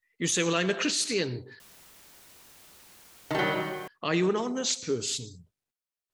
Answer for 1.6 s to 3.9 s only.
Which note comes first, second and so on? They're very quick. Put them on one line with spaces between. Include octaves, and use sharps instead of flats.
D#3 G3 F#3